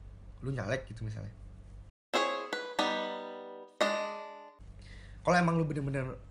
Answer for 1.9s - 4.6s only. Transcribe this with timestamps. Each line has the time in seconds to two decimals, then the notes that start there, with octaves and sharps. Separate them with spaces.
2.14 C4 E4 G#4 B4 C#5
2.53 B4
2.79 G3 B3 D#4 B5
3.81 G#3 D4 D#5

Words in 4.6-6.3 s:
Kalau emang lu bener-bener